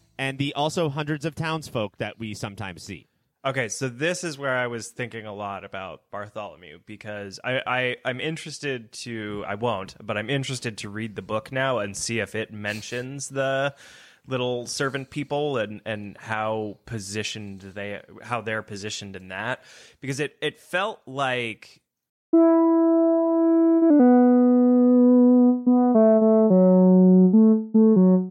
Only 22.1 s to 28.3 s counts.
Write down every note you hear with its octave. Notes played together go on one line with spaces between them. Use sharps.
E4
E4
D4
B3
B3
A3
A3
F#3
A3
A3
F#3